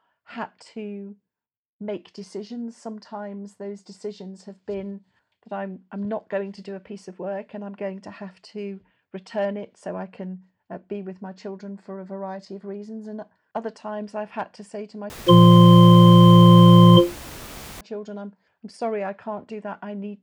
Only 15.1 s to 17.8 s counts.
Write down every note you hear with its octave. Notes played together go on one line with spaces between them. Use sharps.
A#2 F3 C6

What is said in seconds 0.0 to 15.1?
had to make decisions. Sometimes those decisions have been that I'm I'm not going to do a piece of work and I'm going to have to return it so I can uh, be with my children for a variety of reasons. And other times I've had to say to my